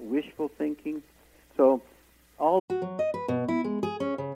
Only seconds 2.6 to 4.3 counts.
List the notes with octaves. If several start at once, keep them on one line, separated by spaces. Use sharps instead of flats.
F#4
F#3
D#5
B4
B2
E4
G#3
G#4
C#4
C#3